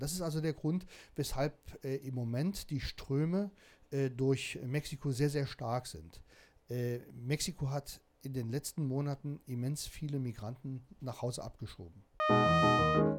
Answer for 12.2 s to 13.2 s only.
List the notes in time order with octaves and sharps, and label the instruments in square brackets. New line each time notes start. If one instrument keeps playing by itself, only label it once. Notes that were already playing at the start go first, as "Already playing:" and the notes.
Already playing: [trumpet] D#5
[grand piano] B2 G#3 D#4
E2
B2 G#3 D#4
D#2
D#3 G#3 C#4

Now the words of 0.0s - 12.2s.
Das ist also der Grund, weshalb äh, im Moment die Ströme durch Mexiko sehr, sehr stark sind. Äh, Mexiko hat in den letzten Monaten immens viele Migranten nach Hause abgeschoben.